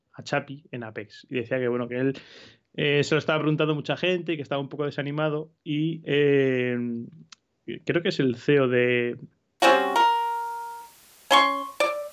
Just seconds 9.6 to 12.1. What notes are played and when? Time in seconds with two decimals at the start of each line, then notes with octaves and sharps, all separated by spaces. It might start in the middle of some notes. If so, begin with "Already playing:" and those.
9.62 G3 C4 C#4 F#4
9.96 A#4
11.31 C#4 C6 C#6
11.80 D5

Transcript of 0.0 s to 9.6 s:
Chapi en Apex. Y decía que, bueno, que él eh, se lo estaba preguntando mucha gente y que estaba un poco desanimado. Y creo que es el CEO de,